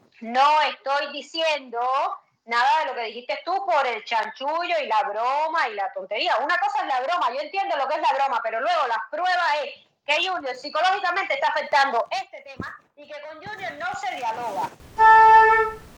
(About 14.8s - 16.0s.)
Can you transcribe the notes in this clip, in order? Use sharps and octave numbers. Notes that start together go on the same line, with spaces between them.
A4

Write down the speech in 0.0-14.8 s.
no estoy diciendo nada de lo que dijiste tú por el chanchullo y la broma y la tontería. Una cosa es la broma, yo entiendo lo que es la broma, pero luego la prueba es que Junior psicológicamente está afectando este tema y que con Junior no se dialoga.